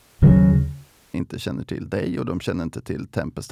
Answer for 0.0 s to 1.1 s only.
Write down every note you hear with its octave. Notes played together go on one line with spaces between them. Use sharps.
D#2 C#3 F#3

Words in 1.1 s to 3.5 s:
inte känner till dig och de känner inte till Tempest